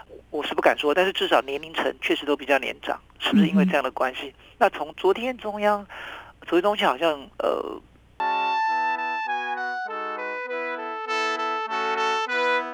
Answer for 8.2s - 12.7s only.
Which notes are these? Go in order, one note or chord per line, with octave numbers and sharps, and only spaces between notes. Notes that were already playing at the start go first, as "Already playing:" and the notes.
Already playing: G#3 C#4 F#4 A5
B3 E4
A5
B3 F#4 G#5
F#5
G#3 D#4 F#4 A4
B4
B3 E4 B4
A4
B3 E4 A4
A4
A3 C#4 F#4 A4
A4
B3 E4 B4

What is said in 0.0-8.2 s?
我是不敢说，但是至少年龄层确实都比较年长，是不是因为这样的关系？那从昨天中央昨天中心好像呃